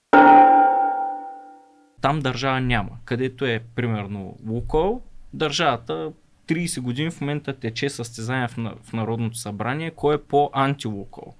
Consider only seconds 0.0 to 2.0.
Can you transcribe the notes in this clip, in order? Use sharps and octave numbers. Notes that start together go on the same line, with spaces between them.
D4 E4 B4 C5 G5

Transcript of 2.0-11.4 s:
Там държава няма. Където е примерно Лукол, държавата 30 години в момента тече състезание в, на- в Народното събрание, кой е по-антилукол.